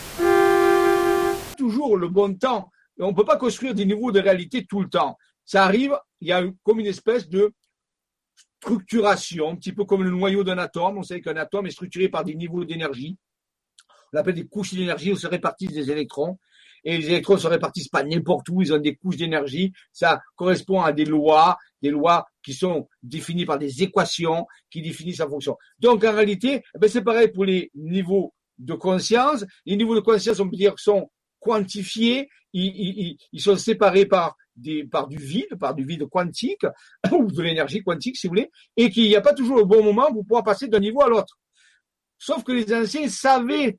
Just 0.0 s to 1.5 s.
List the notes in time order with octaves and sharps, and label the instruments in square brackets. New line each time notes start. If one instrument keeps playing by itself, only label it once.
[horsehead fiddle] F4 G4